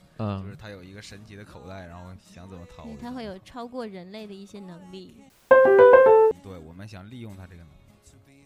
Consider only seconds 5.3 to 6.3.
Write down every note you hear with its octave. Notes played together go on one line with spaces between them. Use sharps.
C5
G4
B4
C5
A4